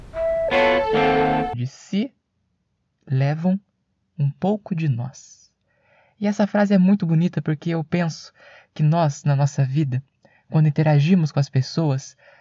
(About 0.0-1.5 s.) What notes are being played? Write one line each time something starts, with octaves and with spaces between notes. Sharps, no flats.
E5
B3 F4 F#4 A4 C#5
D#2 A#3 C4 F#5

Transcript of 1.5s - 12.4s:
de si, levam um pouco de nós. E essa frase é muito bonita porque eu penso que nós, na nossa vida, quando interagimos com as pessoas,